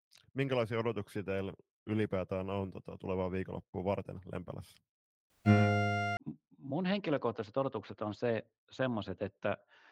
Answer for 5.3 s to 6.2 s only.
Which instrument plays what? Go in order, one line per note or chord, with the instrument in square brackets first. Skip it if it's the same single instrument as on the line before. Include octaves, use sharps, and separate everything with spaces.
[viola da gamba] G#2 [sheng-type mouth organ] F5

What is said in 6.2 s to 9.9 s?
Mun henkilökohtaiset odotukset on se, semmoiset, että